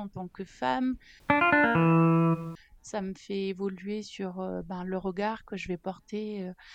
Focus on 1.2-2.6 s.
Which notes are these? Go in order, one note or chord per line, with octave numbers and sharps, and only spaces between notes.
D4
F4
D4
A#3
E3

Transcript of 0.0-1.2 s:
en tant que femme.